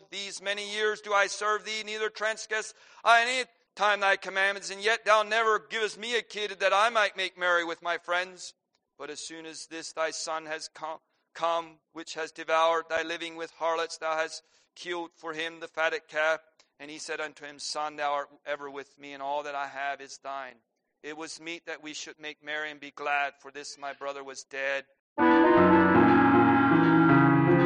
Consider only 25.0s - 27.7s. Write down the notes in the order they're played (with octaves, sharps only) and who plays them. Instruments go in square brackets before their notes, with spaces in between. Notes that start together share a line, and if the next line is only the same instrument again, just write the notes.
[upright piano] B3 [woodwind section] D4 E4
[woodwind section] D#4 F4
[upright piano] F#2
[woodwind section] D4 E4
E4
[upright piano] A#2 [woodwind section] C#4 D#4
[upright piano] A#2
E3
C#3
[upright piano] F3 [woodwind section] C4 D4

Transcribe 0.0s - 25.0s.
these many years do I serve thee, neither transgress I any time thy commandments, and yet thou never givest me a kid that I might make merry with my friends. But as soon as this thy son has come, which has devoured thy living with harlots, thou hast killed for him the fatted calf. And he said unto him, Son, thou art ever with me, and all that I have is thine. It was meet that we should make merry and be glad, for this my brother was dead